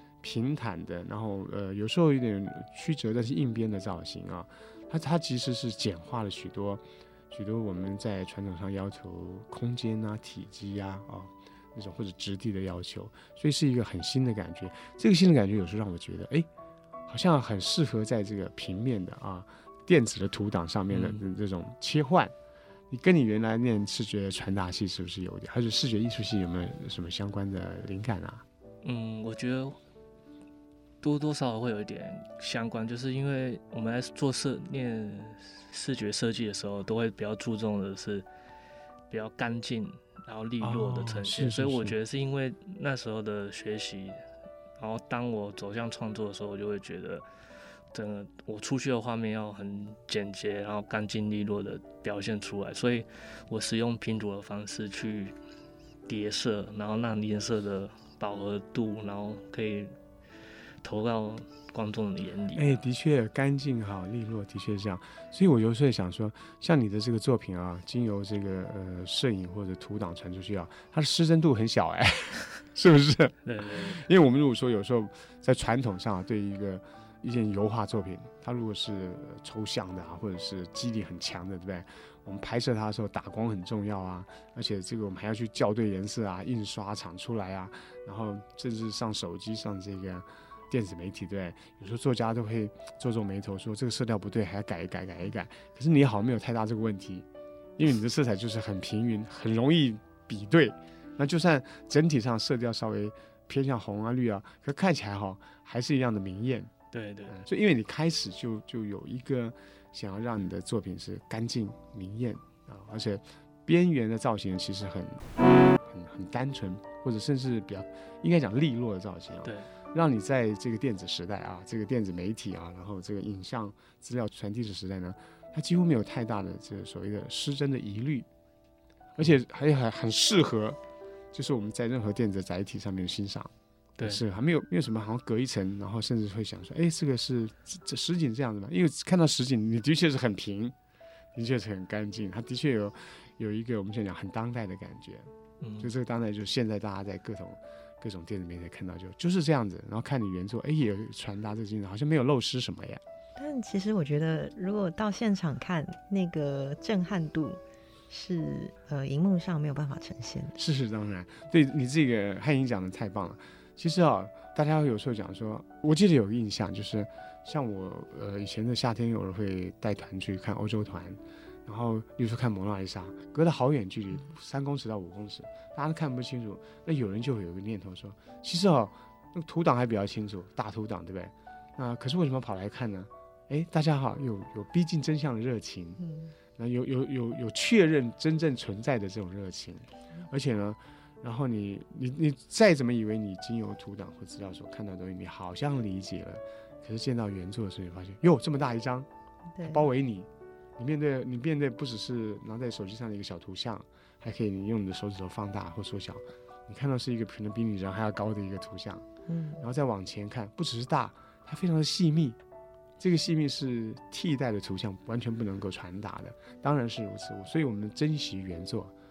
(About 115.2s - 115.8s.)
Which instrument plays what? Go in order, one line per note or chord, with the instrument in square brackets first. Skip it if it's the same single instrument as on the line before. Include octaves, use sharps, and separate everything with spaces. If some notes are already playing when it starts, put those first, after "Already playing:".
[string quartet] C#3 F#3 B3 E4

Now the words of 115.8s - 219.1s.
很很单纯，或者甚至比较应该讲利落的造型。对。让你在这个电子时代啊，这个电子媒体啊，然后这个影像资料传递的时代呢，它几乎没有太大的这个所谓的失真的疑虑，而且还很很适合，就是我们在任何电子载体上面欣赏，对，是还没有没有什么好像隔一层，然后甚至会想说，哎，这个是这实景这样子吗？因为看到实景，你的确是很平，的确是很干净，它的确有有一个我们现在讲很当代的感觉，嗯，就这个当代就是现在大家在各种。各种电子媒体看到就就是这样子，然后看你原作，哎，也传达这个精神，好像没有漏失什么呀。但其实我觉得，如果到现场看，那个震撼度是呃，荧幕上没有办法呈现的。是是，当然，对你这个汉英讲的太棒了。其实啊，大家有时候讲说，我记得有个印象，就是像我呃以前的夏天，有人会带团去看欧洲团。然后，例如说看蒙娜丽莎，隔得好远距离，三公尺到五公尺，大家都看不清楚。那有人就会有个念头说，其实哦，那个图档还比较清楚，大图档对不对？那可是为什么跑来看呢？哎，大家好有有逼近真相的热情，嗯，那有有有有确认真正存在的这种热情，而且呢，然后你你你再怎么以为你经由图档或资料所看到的东西，你好像理解了，可是见到原作的时候，你发现哟，这么大一张，对，包围你。你面对你面对不只是拿在手机上的一个小图像，还可以你用你的手指头放大或缩小，你看到是一个可能比你人还要高的一个图像，嗯，然后再往前看，不只是大，它非常的细密，这个细密是替代的图像完全不能够传达的，当然是如此，所以我们珍惜原作，